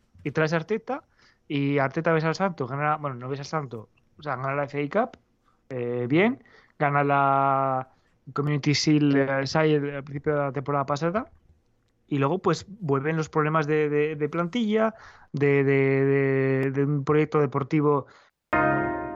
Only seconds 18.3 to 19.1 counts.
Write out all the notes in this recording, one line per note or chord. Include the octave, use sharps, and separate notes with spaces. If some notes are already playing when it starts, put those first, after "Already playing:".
C#2 D#4 F4
C3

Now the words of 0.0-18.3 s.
Y traes a Arteta, y Arteta ves al Santo, gana, bueno, no ves al Santo, o sea, gana la FA Cup, eh, bien, gana la Community Shield eh, al principio de la temporada pasada y luego pues vuelven los problemas de, de- de plantilla, de, un proyecto deportivo